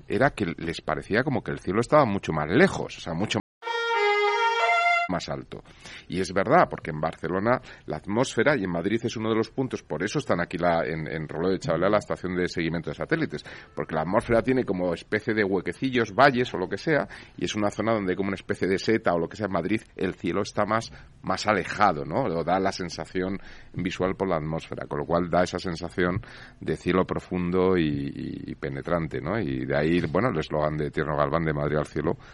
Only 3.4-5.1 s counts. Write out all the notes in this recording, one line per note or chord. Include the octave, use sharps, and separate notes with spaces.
A#4
G#4
A#4
F5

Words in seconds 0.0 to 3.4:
Era que les parecía como que el cielo estaba mucho más lejos, o sea, mucho